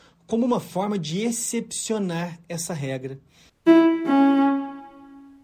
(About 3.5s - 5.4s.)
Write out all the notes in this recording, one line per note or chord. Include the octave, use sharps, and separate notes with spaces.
E4
C#4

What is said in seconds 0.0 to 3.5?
como uma forma de excepcionar essa regra.